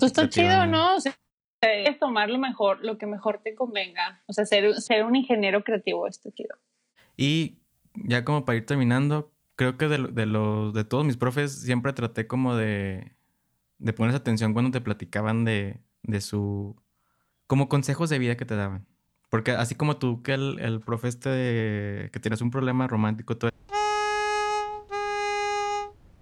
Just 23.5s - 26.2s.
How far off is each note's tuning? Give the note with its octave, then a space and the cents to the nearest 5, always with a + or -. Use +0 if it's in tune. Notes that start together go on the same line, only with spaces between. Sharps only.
G#4 +15
G#4 -20